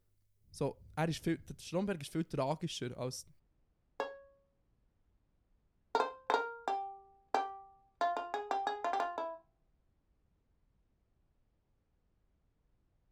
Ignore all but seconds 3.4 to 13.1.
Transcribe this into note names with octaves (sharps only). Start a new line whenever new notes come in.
C#5
A#4
C5
C5
A#4
G4
G4
F4
F4
G#4
G4
G#4
F4
G4
F4
E4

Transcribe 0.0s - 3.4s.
So, er ist viel, der Stromberg ist viel tragischer als,